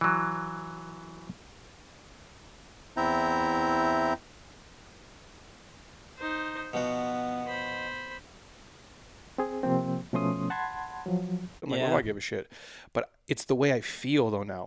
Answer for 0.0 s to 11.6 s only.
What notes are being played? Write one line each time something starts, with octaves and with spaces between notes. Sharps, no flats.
E3 F#3
E2 C4 E4 E5 A#5 G6
D#4 C5
B2 F3 B3 F#4
C5 B5
C4 G#4
C3 F3 A#3 C4
B2 F3 A3 C#4 C6 D#6
F#5 A5 B5 C6 G#6
F3 F#3